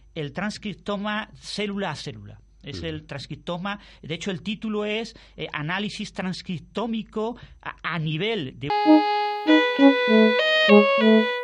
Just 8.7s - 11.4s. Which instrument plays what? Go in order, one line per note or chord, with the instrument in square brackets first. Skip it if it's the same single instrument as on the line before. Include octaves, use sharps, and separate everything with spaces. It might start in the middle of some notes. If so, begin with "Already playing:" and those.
Already playing: [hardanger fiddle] G#4
[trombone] D#4
[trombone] D#4 [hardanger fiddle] B4
[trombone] C#4 [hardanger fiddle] B4
[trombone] A3
[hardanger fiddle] D#5
[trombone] G#3 [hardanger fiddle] C#5
[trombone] A3 [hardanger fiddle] B4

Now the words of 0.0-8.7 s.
el transcriptoma célula a célula. Es el transcriptoma, de hecho el título es eh, Análisis transcriptómico a, a nivel de